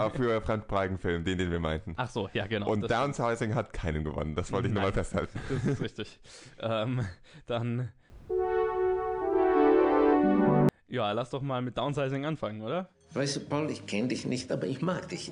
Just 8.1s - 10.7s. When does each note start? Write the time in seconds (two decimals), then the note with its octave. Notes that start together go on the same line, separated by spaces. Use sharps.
8.29 F#4 A4
9.21 E4 G4
9.32 F#4 A4
9.43 E4 G4
9.55 D4 F#4
9.66 A4 C5
9.78 G4 B4
9.89 F#4 A4
10.01 E4 G4
10.12 D4 F#4
10.23 G3 B3
10.35 F#3 A3
10.46 D3 F#3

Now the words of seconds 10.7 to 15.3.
ja, lass doch mal mit Downsizing anfangen, oder? Weißt du, Paul, ich kenne dich nicht, aber ich mag dich.